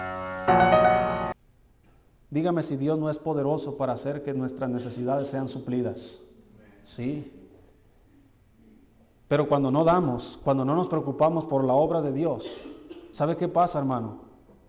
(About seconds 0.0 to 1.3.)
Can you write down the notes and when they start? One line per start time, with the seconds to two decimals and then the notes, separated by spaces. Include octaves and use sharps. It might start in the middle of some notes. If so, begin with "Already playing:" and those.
Already playing: F#2
0.48 A#1 A#2 F#3 F#5
0.60 F#5
0.72 D#5
0.84 F#5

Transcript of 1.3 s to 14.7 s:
Dígame si Dios no es poderoso para hacer que nuestras necesidades sean suplidas. Sí. Pero cuando no damos, cuando no nos preocupamos por la obra de Dios, ¿Sabe qué pasa, hermano?